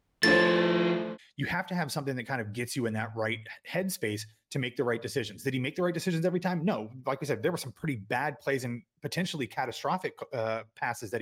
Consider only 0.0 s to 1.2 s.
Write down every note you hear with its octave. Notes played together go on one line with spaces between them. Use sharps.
F3 A3 D4 E4 C5 A6